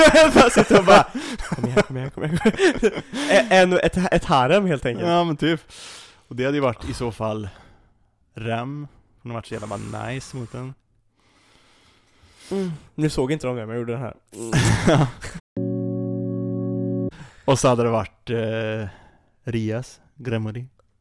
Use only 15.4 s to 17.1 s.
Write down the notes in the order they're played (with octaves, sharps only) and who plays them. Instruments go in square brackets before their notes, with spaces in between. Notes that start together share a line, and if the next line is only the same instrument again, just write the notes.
[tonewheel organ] A#2 F#3 C#4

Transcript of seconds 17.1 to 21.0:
och så hade det varit eh, Rias, Gremory.